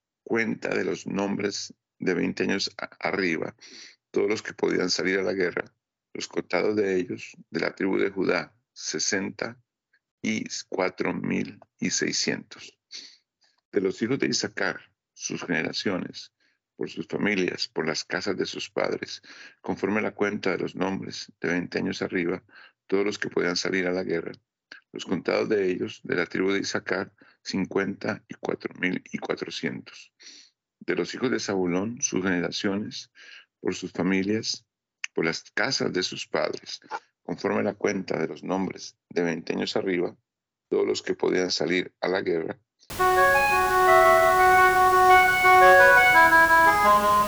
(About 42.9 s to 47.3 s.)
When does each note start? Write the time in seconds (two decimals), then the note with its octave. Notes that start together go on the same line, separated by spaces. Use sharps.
42.99 F#4
43.17 C#5
43.35 G#5
43.51 F#4
43.69 F#4
43.87 E5
44.05 F#4
44.21 F#4
44.39 F#5
44.57 F#4
44.75 F#4
44.92 F#4
45.09 F#5
45.27 F#5
45.44 F#4
45.62 C#5
45.79 B4
45.97 F#5
46.14 E4
46.31 E4
46.49 E4
46.66 G#4
46.84 G#3
47.01 G#3